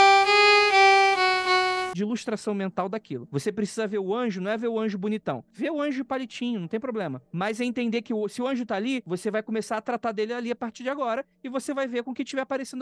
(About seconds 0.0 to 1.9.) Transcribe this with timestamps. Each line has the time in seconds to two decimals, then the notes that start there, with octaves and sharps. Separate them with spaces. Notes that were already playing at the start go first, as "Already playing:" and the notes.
Already playing: G4
0.26 G#4
0.72 G4
1.17 F#4
1.47 F#4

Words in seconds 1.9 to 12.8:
de ilustração mental daquilo. Você precisa ver o anjo, não é ver o anjo bonitão. Vê o anjo palitinho, não tem problema. Mas é entender que o- se o anjo tá ali, você vai começar a tratar dele ali a partir de agora e você vai ver com o que estiver aparecendo